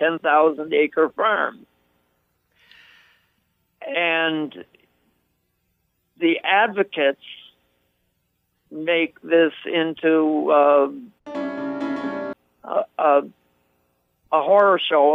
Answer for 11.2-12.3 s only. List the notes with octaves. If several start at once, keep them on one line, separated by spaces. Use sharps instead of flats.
D4
G3 C#4 E4
C#3 D4
C#3 C#4 E4
C#4
G3 D4